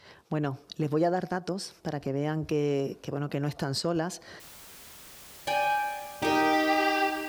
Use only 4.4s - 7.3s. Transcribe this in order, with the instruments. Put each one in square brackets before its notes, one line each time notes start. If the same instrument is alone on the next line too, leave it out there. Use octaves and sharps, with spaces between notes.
[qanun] D5 G5 G#5
[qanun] D#4 A#4 [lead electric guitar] G4